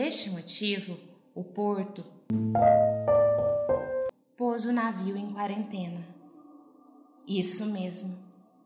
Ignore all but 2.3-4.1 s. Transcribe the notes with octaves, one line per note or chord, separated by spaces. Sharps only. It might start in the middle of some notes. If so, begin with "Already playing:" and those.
Already playing: A2 A3
F5
D#5
D5
D5
C5